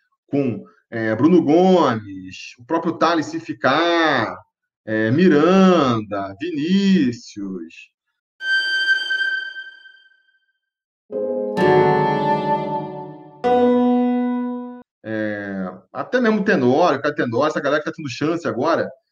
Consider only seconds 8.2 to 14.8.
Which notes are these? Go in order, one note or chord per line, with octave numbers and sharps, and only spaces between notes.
G6
G#3 B3 G#4 C5
G#1 D3 D#3 F#3 D4
B3